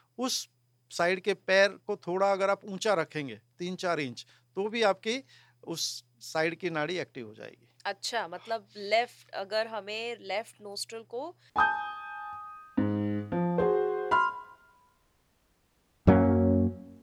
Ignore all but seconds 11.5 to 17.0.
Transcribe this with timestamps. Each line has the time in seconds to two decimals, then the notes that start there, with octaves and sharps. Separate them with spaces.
11.56 G#5 A5 D#6 G6
12.77 G#2
13.32 F3
13.58 F#4 G#4 C5
14.11 B5 C6 F6
16.07 F#2 F#3 A#3 C#4